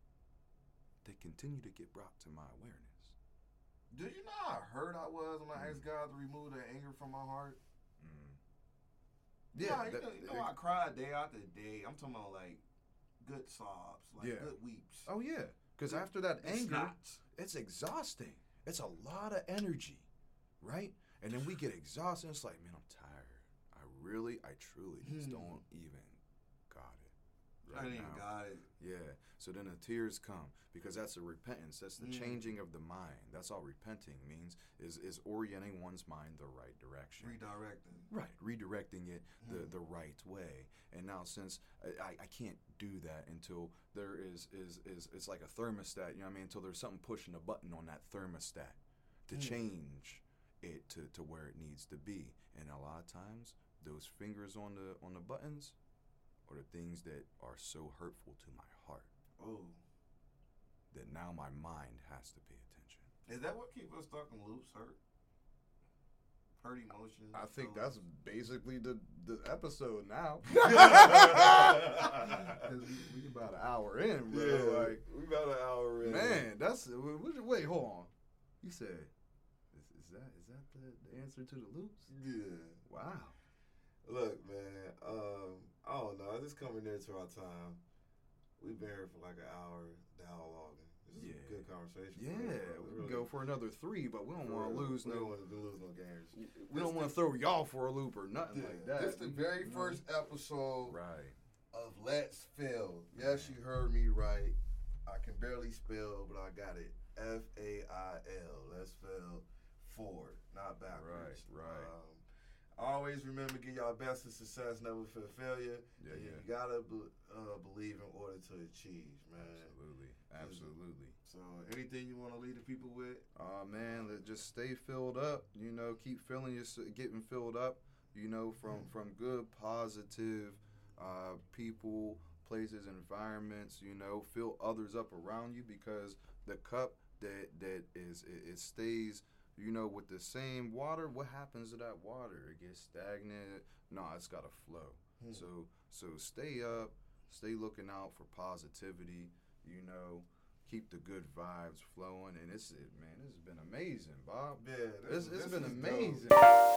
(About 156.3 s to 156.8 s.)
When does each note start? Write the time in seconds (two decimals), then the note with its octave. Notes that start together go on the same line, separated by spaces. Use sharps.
156.31 D5
156.37 A#5
156.42 F5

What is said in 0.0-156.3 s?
they continue to get brought to my awareness. Do you know how hurt I was when I mm. asked God to remove the anger from my heart? Mm. Yeah, you that- know, you know I cried day after day. I'm talking about like good sobs, like Yeah. good weeps. Oh yeah, because after that anger, it's exhausting. It's a lot of energy, right? And then we get exhausted. It's like, man, I'm tired. Really, I truly just Hmm. don't even got it. I didn't even now. got it. Yeah. So then the tears come because that's a repentance. That's the Mm. changing of the mind. That's all repenting means is is orienting one's mind the right direction. Redirecting. Right, redirecting it the, Mm. the right way. And now since I, I, I can't do that until there is, is is it's like a thermostat, you know what I mean? Until there's something pushing a button on that thermostat to Mm. change it to, to where it needs to be. And a lot of times those fingers on the on the buttons are the things that are so hurtful to my heart Oh, that now my mind has to pay attention. is that what keeps us stuck in loops? Hurt, hurt emotions. I think feelings? that's basically the the episode now. 'Cause we, we about an hour in, bro. yeah. Like, we about an hour in. man, that's wait, wait, hold on. You said, is, is that is that the, the answer to the loops? Yeah. Wow. Look, man. Um, I don't know. I It's coming near to our time. We've been here for like an hour dialoguing. This is Yeah. a good conversation. Yeah, for bro. we Really- can go for another three, but we don't want to real. lose We don't no. want to lose no games. We don't want to throw y'all for a loop or nothing Yeah. like that. This the very first episode Right. of Let's Fail. Yes, you heard me right. I can barely spell, but I got it. F A I L. Let's fail forward, not backwards. Right, right. Um, always remember, get y'all best of success, never fear failure. Yeah, yeah. You gotta be, uh, believe in order to achieve, man. Absolutely. Absolutely. So, anything you want to leave the people with? Oh man, let- just stay filled up. You know, keep filling your getting filled up. You know, from from good, positive uh, people, places, environments. You know, fill others up around you because the cup that that is it, it stays. You know, with the same water, what happens to that water? It gets stagnant. No, it's got to flow. Hmm. So so stay up, stay looking out for positivity. You know, keep the good vibes flowing, and it's it, man. This has been amazing, Bob. Yeah, It's- it's been amazing.